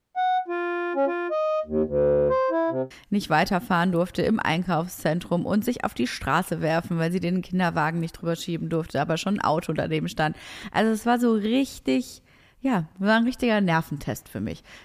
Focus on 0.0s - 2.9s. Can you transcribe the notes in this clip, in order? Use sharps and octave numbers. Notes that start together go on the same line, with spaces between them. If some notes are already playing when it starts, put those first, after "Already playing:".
F#5
F4
C#4
F4
D#5
D#2
D2
C5
E4
C3